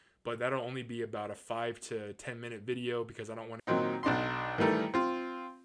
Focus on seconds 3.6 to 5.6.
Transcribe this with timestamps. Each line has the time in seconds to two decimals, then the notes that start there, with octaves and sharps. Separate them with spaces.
3.67 A#2 D#3 F#3 C4 D#4
4.03 B1 D4 D#4 C6
4.58 D#3 E3 G3 A3 A#4
4.94 C4 F4